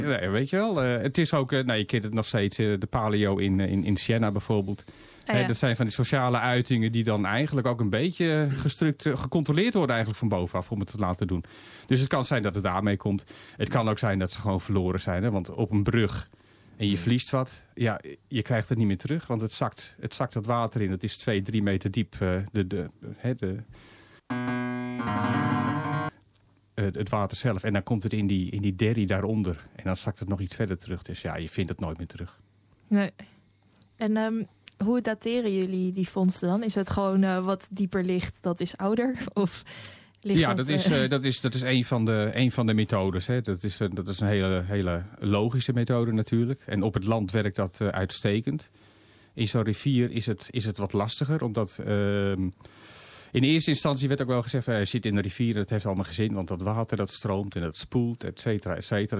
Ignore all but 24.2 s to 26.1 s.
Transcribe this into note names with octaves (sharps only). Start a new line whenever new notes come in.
B2
B2
A#2
G#2
A#2
B2
D3
B2
D3
D#3
D3
D#3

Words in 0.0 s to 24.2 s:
Nee, weet je wel, eh, het is ook... eh, nou, je kent het nog steeds, eh, de paleo in, eh, in, in Siena bijvoorbeeld. Ah, dat zijn van die sociale uitingen die dan eigenlijk ook een beetje gestruct, eh, gecontroleerd worden eigenlijk van bovenaf om het te laten doen. Dus het kan zijn dat het daarmee komt. Het kan ook zijn dat ze gewoon verloren zijn. Hè? Want op een brug en je verliest wat, ja, je krijgt het niet meer terug. Want het zakt, het zakt het water in. Het is twee, drie meter diep, eh, de, de, hè, de,